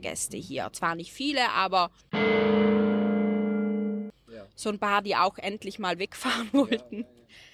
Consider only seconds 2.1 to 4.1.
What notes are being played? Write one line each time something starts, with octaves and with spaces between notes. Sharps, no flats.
G#3 A#3 D4 A4